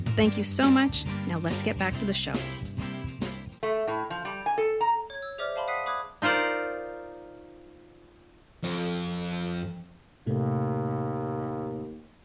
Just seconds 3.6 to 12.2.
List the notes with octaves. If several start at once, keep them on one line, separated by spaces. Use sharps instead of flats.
A3
A2
F3
G3
G#5
A4
A#5
C#5 G#6
E6
G#4 C5 D5 E5 D6 F6
C5 F5 A5 B5 C6
F#5 D#6 F#6 B6 C7 D#7
B5 D6 D#6 F#6 G#6
D#4 F4 A#4 C5 D5
F2
D#2 A2 C3 A3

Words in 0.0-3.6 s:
Thank you so much. Now let's get back to the show.